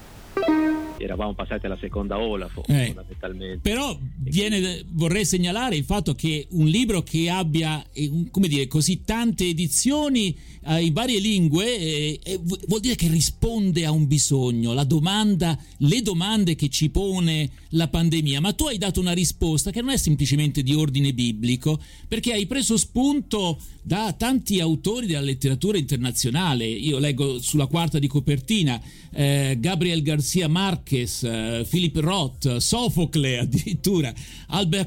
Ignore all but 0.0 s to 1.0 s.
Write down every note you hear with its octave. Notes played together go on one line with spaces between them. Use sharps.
G4
E5
D#4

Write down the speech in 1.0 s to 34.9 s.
eravamo passati alla seconda ola eh, fondamentalmente. Però viene, vorrei segnalare il fatto che un libro che abbia eh, come dire così tante edizioni eh, in varie lingue eh, eh vuol dire che risponde a un bisogno la domanda le domande che ci pone la pandemia. Ma tu hai dato una risposta che non è semplicemente di ordine biblico perché hai preso spunto da tanti autori della letteratura internazionale. Io leggo sulla quarta di copertina eh, Gabriel Garcia Marquez, eh, Philip Roth, Sofocle addirittura, Albert